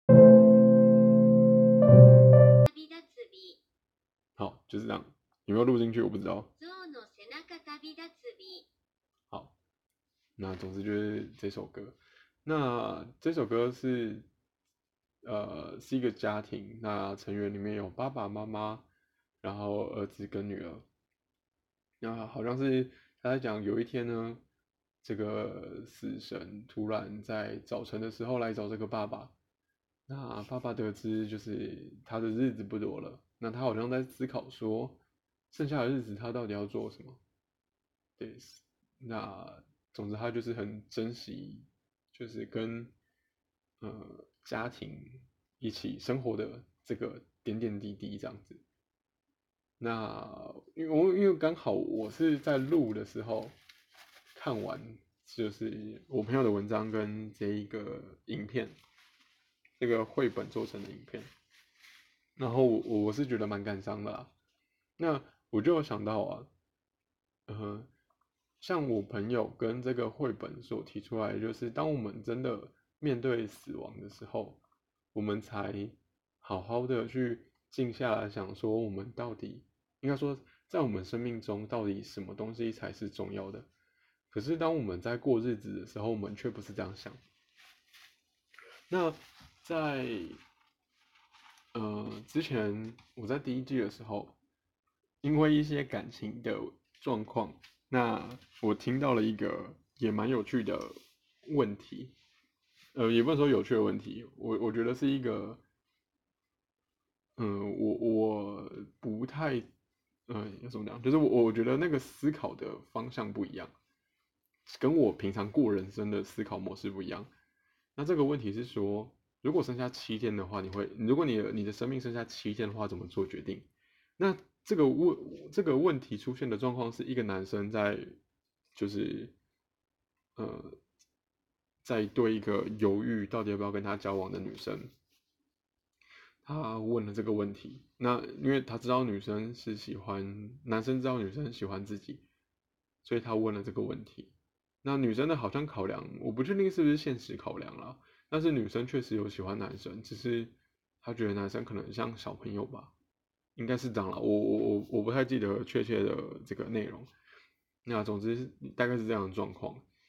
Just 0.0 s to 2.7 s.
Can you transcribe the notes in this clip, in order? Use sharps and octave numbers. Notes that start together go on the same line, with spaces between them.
C3 E3 A3 C5
D5
B2 G3 C5
D5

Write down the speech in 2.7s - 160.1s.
好，就是这样。有没有录进去？我不知道。好，那总之就是这首歌。那这首歌是呃是一个家庭，那成员里面有爸爸妈妈，然后儿子跟女儿。那好像是他在讲有一天呢，这个死神突然在早晨的时候来找这个爸爸。那爸爸得知就是他的日子不多了，那他好像在思考说，剩下的日子他到底要做什么？对，那总之他就是很珍惜，就是跟呃家庭一起生活的这个点点滴滴这样子。那因为我因为刚好我是在录的时候看完，就是我朋友的文章跟这一个影片。这个绘本做成的影片，然后我我是觉得蛮感伤的啦。那我就想到啊，呃，像我朋友跟这个绘本所提出来，就是当我们真的面对死亡的时候，我们才好好的去静下来想说，我们到底应该说，在我们生命中到底什么东西才是重要的？可是当我们在过日子的时候，我们却不是这样想。那。在呃之前，我在第一季的时候，因为一些感情的状况，那我听到了一个也蛮有趣的问题，呃，也不能说有趣的问题，我我觉得是一个，嗯，我我不太，嗯，要怎么讲？就是我我觉得那个思考的方向不一样，跟我平常过人生的思考模式不一样。那这个问题是说。如果剩下七天的话，你会？如果你你的生命剩下七天的话，怎么做决定？那这个问这个问题出现的状况是一个男生在，就是呃，在对一个犹豫到底要不要跟他交往的女生，他问了这个问题。那因为他知道女生是喜欢男生，知道女生喜欢自己，所以他问了这个问题。那女生的好像考量，我不确定是不是现实考量了。但是女生确实有喜欢男生，只是她觉得男生可能像小朋友吧，应该是这样了。我我我我不太记得确切的这个内容。那总之大概是这样的状况。